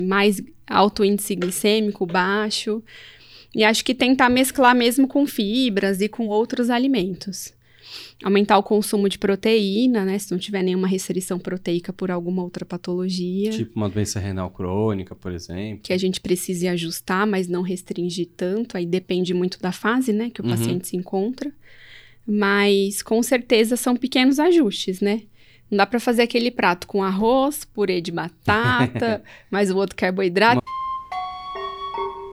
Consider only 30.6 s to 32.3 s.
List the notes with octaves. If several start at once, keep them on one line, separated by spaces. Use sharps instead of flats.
C6
F#5 C#6
G4 E5 B5
G4 A#5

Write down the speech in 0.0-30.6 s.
Mais alto índice glicêmico, baixo. E acho que tentar mesclar mesmo com fibras e com outros alimentos. Aumentar o consumo de proteína, né? Se não tiver nenhuma restrição proteica por alguma outra patologia. Tipo uma doença renal crônica, por exemplo. Que a gente precise ajustar, mas não restringir tanto. Aí depende muito da fase, né? Que o uhum. paciente se encontra. Mas com certeza são pequenos ajustes, né? Não dá para fazer aquele prato com arroz, purê de batata, mais o outro carboidrato